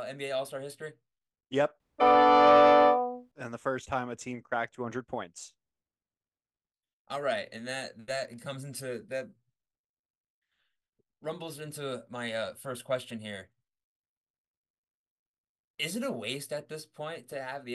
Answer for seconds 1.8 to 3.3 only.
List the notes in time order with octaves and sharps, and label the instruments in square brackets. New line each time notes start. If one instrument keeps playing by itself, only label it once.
[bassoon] B3 [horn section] D4 A4 D5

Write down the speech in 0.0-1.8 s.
NBA All-Star history. Yep.